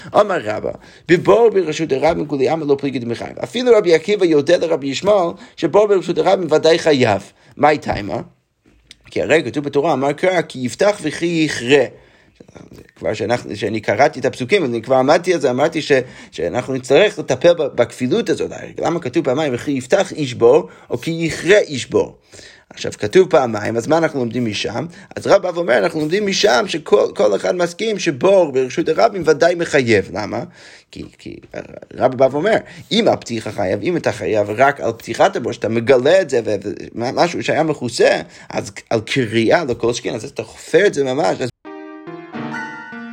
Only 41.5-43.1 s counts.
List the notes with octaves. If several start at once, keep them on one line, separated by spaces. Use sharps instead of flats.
D#4 G4
E3 F4
B2 D3 A3 A#3 D#4 F#5
A5 A#5 F6 F#6 A#6 B6
A#3